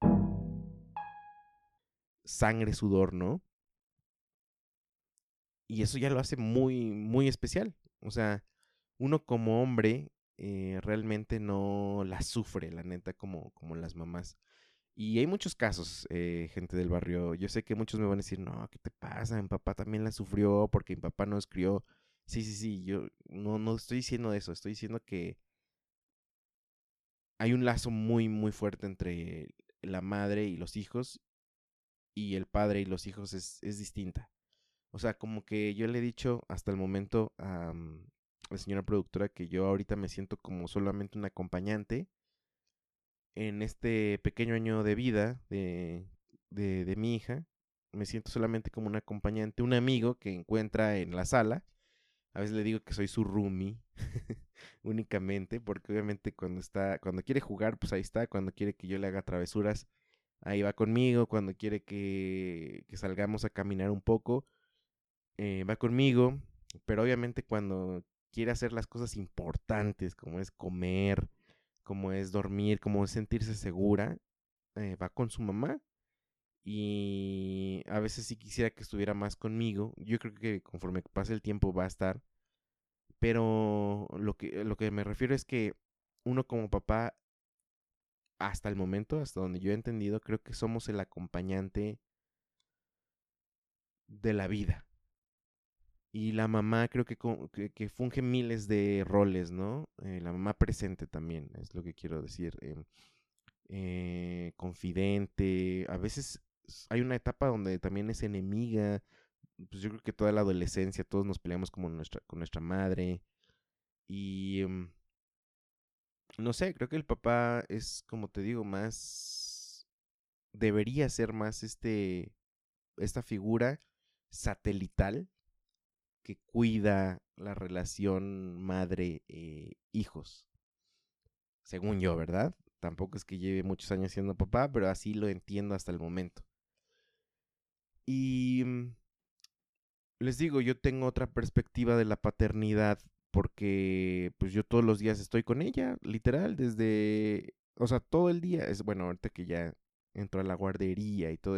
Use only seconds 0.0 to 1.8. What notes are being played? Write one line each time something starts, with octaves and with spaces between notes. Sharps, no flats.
G#1 G2 E3 G3 A#3 G#5
G#5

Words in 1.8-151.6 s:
sangre, sudor, ¿no? Y eso ya lo hace muy, muy especial. O sea, uno como hombre eh, realmente no la sufre, la neta, como, como las mamás. Y hay muchos casos, eh, gente del barrio. Yo sé que muchos me van a decir, no, ¿qué te pasa? Mi papá también la sufrió porque mi papá nos crió. Sí, sí, sí, yo no, no estoy diciendo eso, estoy diciendo que hay un lazo muy, muy fuerte entre la madre y los hijos y el padre y los hijos es, es distinta. O sea, como que yo le he dicho hasta el momento a mm, la señora productora que yo ahorita me siento como solamente un acompañante en este pequeño año de vida de, de, mi hija, me siento solamente como un acompañante, un amigo que encuentra en la sala. A veces le digo que soy su roomie únicamente, porque obviamente cuando está, cuando quiere jugar, pues ahí está. Cuando quiere que yo le haga travesuras, ahí va conmigo. Cuando quiere que, que salgamos a caminar un poco, eh, va conmigo. Pero obviamente cuando quiere hacer las cosas importantes, como es comer, como es dormir, como es sentirse segura, eh, va con su mamá. Y a veces sí quisiera que estuviera más conmigo. Yo creo que conforme pase el tiempo va a estar. Pero lo que, lo que me refiero es que uno como papá, hasta el momento, hasta donde yo he entendido, creo que somos el acompañante de la vida. Y la mamá creo que, que, funge miles de roles, ¿no? Eh, la mamá presente también, es lo que quiero decir. Em, eh, confidente. A veces hay una etapa donde también es enemiga. Pues yo creo que toda la adolescencia todos nos peleamos como nuestra, con nuestra madre. Y em, no sé, creo que el papá es, como te digo, más... Debería ser más este... Esta figura satelital que cuida la relación madre-hijos. Según yo, ¿verdad? Tampoco es que lleve muchos años siendo papá, pero así lo entiendo hasta el momento. Y mm, les digo, yo tengo otra perspectiva de la paternidad porque pues yo todos los días estoy con ella, literal, desde, o sea, todo el día. Es bueno, ahorita que ya entró a la guardería y todo